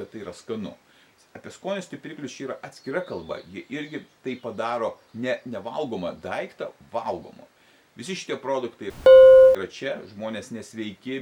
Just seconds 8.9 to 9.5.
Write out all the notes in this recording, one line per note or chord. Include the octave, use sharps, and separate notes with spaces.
C5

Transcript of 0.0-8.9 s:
kad tai yra skanu apie skonio stipriklius čia yra atskira kalba. Jie irgi tai padaro ne nevalgomą daiktą valgomu. Visi šitie produktai